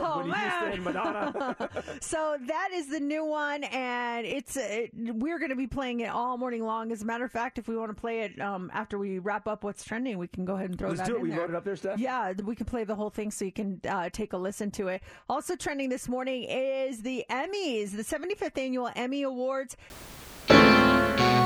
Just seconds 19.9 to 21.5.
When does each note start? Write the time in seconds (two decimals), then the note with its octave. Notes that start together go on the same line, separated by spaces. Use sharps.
20.50 D2 A2 E3 G#3 A3 C4 C#4 F4
21.19 B2 G#3 F#4 C#6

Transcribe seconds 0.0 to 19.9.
Oh, Whitney man. Houston, Madonna. So that is the new one, and it's it, we're going to be playing it all morning long. As a matter of fact, if we want to play it um, after we wrap up what's trending, we can go ahead and throw Let's that do it. in We there. load it up there, Steph? Yeah, we can play the whole thing so you can uh, take a listen to it. Also trending this morning is the Emmys, the 75th annual Emmy Awards.